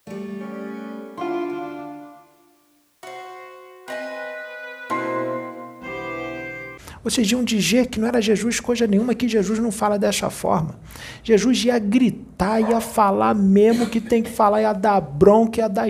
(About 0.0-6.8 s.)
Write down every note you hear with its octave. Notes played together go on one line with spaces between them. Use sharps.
G3 A3 D5
B3 C#4 G4
D4 E4 F4 F5 C6
D2
F#4 C5
C4 B4 D#5 G#5
B2 A#3 C4 E4 C6 C7
B1 D3 E3 B3 G4 C5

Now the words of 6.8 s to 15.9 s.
Vocês iam dizer que não era Jesus coisa nenhuma, que Jesus não fala dessa forma. Jesus ia gritar, ia falar mesmo que tem que falar, ia dar bronca, ia dar